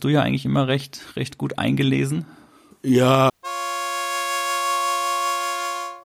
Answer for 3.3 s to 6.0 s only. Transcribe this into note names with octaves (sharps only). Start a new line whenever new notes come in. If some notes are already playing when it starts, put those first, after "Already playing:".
F4 C#5